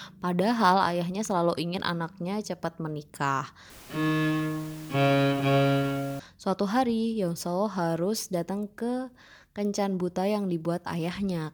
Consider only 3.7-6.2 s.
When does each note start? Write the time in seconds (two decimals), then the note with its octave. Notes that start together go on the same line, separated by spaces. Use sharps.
3.91 D#3
4.92 C#3
5.42 C#3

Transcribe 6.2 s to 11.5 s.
Suatu hari Yong So harus datang ke kencan buta yang dibuat ayahnya.